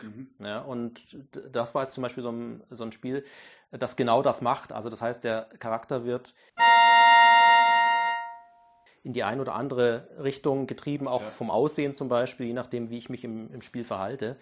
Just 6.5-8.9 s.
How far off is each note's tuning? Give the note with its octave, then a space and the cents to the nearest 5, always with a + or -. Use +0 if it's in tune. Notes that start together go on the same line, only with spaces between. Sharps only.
F5 +0 A#5 +0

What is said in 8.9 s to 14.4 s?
in die eine oder andere Richtung getrieben, auch Ja. vom Aussehen zum Beispiel, je nachdem, wie ich mich im, im Spiel verhalte.